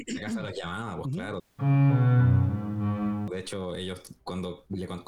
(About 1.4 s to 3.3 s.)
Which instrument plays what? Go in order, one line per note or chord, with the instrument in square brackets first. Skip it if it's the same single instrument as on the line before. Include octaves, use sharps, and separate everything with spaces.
[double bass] C#3
B2
F#2
G#2
G#2